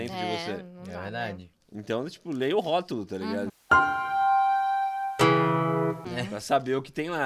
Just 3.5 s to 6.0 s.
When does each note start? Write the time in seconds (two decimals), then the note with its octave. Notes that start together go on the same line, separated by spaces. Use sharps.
3.71 G5 C6 F6
5.19 C#3 E3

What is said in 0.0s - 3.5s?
dentro É, de você? é né? verdade. Então, tipo, leia o rótulo, tá ligado?